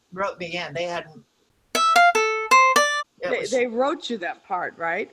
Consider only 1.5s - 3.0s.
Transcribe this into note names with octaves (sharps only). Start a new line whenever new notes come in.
E5
F5
A4
C5
D5